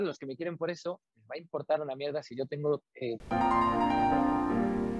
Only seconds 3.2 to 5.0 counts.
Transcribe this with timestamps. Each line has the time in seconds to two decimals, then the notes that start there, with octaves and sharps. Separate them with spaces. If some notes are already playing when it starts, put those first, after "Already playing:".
3.31 A#2 F3 C4 F4 G5
3.41 A#5
3.51 C6
3.61 A#5
3.71 C3 A#3 D4 F4
3.80 A#5
3.90 G5
3.99 A#5
4.09 D3 F3 C4 F4
4.49 A#2 G3 A#3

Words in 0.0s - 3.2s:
los que me quieren por eso, les va a importar una mierda si yo tengo eh,